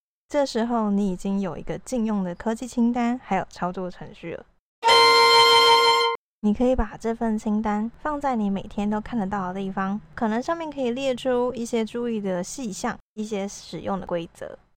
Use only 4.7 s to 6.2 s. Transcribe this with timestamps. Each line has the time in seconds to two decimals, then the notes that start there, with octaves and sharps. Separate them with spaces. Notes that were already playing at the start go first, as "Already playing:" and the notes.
4.84 A#4 C6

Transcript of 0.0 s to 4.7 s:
这时候你已经有一个禁用的科技清单，还有操作程序了。